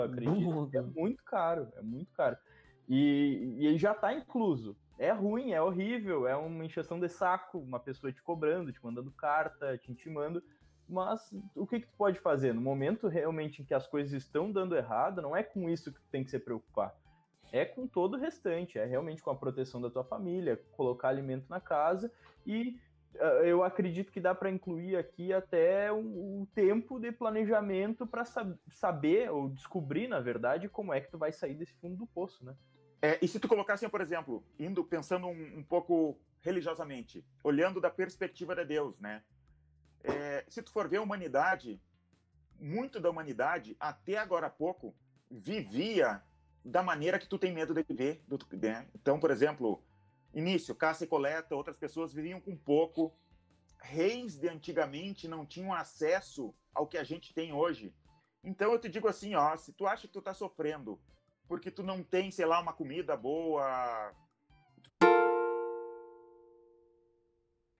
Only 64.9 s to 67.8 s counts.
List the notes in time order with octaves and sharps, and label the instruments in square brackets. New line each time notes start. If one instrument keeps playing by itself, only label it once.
[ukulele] F4 A4 A#4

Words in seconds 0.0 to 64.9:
acredito. É muito caro, é muito caro. E, e ele já está incluso. É ruim, é horrível, é uma encheção de saco, uma pessoa te cobrando, te mandando carta, te intimando. Mas o que, que tu pode fazer? No momento realmente em que as coisas estão dando errado, não é com isso que tu tem que se preocupar é com todo o restante, é realmente com a proteção da tua família, colocar alimento na casa e uh, eu acredito que dá para incluir aqui até o, o tempo de planejamento para sab saber ou descobrir, na verdade, como é que tu vai sair desse fundo do poço, né? É, e se tu colocar assim, por exemplo, indo pensando um, um pouco religiosamente, olhando da perspectiva de Deus, né? É, se tu for ver a humanidade, muito da humanidade, até agora há pouco, vivia da maneira que tu tem medo de viver. Do, né? Então, por exemplo, início, caça e coleta, outras pessoas viviam com pouco. Reis de antigamente não tinham acesso ao que a gente tem hoje. Então eu te digo assim, ó, se tu acha que tu tá sofrendo porque tu não tem, sei lá, uma comida boa, tu